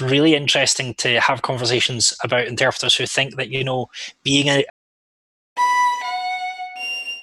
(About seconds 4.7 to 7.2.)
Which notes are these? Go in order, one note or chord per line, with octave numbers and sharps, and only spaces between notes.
B5
F#5
F7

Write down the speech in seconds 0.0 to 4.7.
really interesting to have conversations about interpreters who think that, you know, being a,